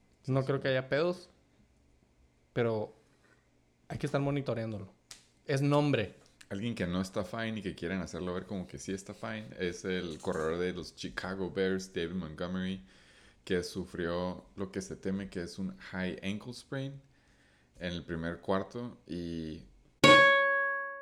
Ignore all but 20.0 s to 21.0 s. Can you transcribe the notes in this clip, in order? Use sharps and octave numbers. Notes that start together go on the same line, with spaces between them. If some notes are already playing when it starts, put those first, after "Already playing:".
C#5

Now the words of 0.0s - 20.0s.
No creo que haya pedos. Pero hay que estar monitoreándolo. Es nombre. Alguien que no está fine y que quieren hacerlo ver como que sí está fine es el corredor de los Chicago Bears, David Montgomery, que sufrió lo que se teme que es un high ankle sprain en el primer cuarto y